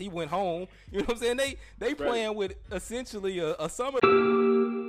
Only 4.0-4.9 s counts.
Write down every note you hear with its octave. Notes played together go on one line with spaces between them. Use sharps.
A#3 G4 D6 E6